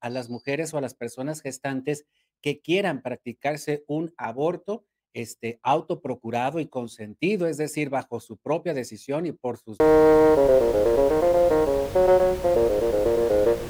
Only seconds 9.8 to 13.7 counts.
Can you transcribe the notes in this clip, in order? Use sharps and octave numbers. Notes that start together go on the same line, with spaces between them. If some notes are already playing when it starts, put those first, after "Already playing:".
Already playing: D#3
C#3
C3
A#2
G#2
A#2
C#3
D#3
F3
F3
D#3
C#3
F#3
F#3
F#3
F3
A#2
G#2
A#2
G#2
A#2
A#2
G#2
A#2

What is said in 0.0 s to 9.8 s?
a las mujeres o a las personas gestantes que quieran practicarse un aborto este, autoprocurado y consentido, es decir, bajo su propia decisión y por sus